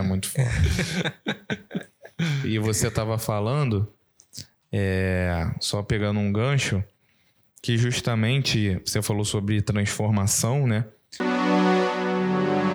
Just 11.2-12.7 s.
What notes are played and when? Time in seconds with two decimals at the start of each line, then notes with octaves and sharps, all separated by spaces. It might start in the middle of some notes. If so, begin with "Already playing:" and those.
Already playing: F#3 B3 D4 F#4
12.10 G2 D3 F#3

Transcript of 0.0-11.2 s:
É muito forte. e você tava falando, é, só pegando um gancho, que justamente você falou sobre transformação, né?